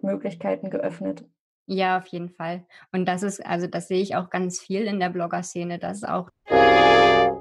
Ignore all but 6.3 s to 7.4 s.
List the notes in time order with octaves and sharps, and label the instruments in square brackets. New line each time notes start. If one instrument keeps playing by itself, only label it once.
[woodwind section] C2 F#2 [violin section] G#4 [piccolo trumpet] D5 [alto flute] F5